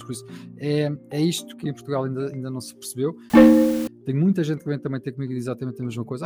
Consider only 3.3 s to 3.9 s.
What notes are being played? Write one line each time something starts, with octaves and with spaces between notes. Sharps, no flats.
A#3 D#4 C5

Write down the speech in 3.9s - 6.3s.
Tem muita gente que vem também ter comigo e diz exatamente a mesma coisa.